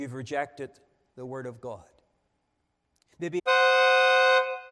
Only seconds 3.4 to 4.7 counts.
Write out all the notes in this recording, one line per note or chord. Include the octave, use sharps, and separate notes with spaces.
C5 F#5 D#6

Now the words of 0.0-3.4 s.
you've rejected the Word of God. Maybe